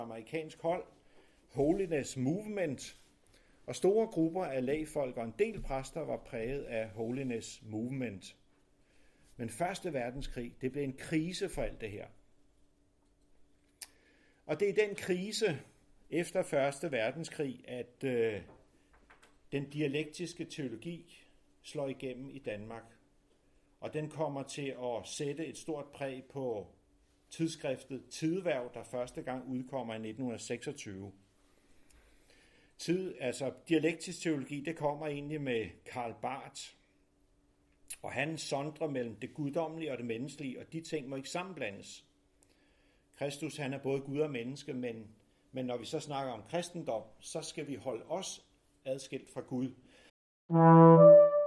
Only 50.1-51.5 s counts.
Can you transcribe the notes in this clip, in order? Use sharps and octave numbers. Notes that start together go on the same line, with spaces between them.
E3
D5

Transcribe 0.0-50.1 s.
amerikansk hold, Holiness Movement, og store grupper af lægfolk og en del præster var præget af Holiness Movement. Men Første Verdenskrig, det blev en krise for alt det her. Og det er den krise efter Første Verdenskrig, at øh, den dialektiske teologi slår igennem i Danmark. Og den kommer til at sætte et stort præg på tidsskriftet Tidværv, der første gang udkommer i 1926. Tid, altså dialektisk teologi, det kommer egentlig med Karl Barth, og han sondrer mellem det guddommelige og det menneskelige, og de ting må ikke sammenblandes. Kristus, han er både Gud og menneske, men, men når vi så snakker om kristendom, så skal vi holde os adskilt fra Gud.